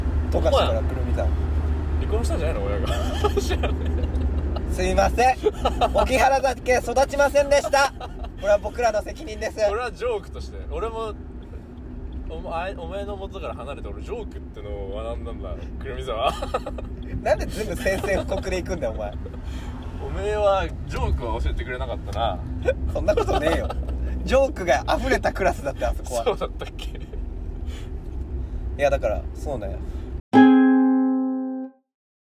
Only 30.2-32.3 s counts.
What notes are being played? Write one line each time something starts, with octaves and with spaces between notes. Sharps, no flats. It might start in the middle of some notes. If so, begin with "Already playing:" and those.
C4 G#4 G#5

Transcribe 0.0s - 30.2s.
とかしたからくるみさん離婚したんじゃないの？親が。知らねすいません。沖原だけ育ちませんでした。これは僕らの責任です。えこれはジョークとして。俺もお前お前の元から離れて俺ジョークってのを学んだんだ。くるみ沢。なんで全部宣戦布告で行くんだよお前。おめえはジョークは教えてくれなかったな。そんなことねえよ。ジョークが溢れたクラスだってあそこは。そうだったっけ？いやだからそうだよ